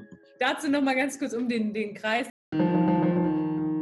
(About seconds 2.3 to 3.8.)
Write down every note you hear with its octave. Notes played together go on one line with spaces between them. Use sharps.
D#3
F3
D#3
F3
D#3
F3
D#3
F3
D#3
F3
D#3
D#3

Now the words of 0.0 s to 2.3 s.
dazu noch mal ganz kurz, um den, den Kreis,